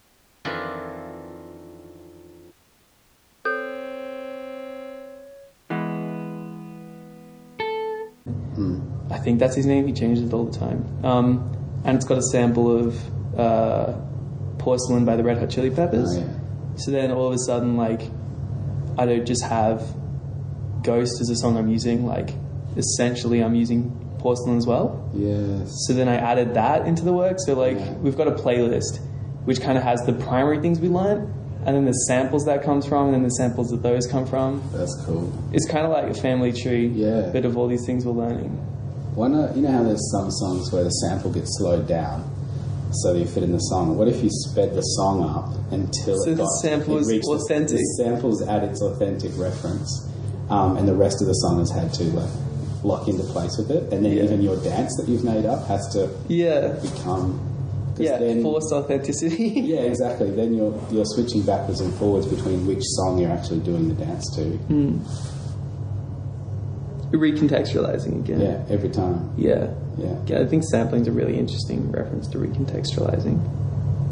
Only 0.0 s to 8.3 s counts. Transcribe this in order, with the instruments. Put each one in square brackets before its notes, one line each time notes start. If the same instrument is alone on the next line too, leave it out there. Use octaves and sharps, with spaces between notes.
[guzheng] F2 D#3 E3 D4 E4 F4
[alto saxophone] C4 [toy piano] A4 [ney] C#5 [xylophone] G6
[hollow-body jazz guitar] E3 G#3 B3
[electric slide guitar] A4